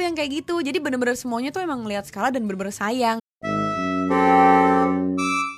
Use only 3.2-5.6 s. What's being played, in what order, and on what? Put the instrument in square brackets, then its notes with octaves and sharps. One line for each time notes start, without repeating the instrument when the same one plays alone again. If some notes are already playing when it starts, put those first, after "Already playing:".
[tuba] G#1 [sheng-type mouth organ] E5
[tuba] F#2
[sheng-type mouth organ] C4 G4 A4
D6 E6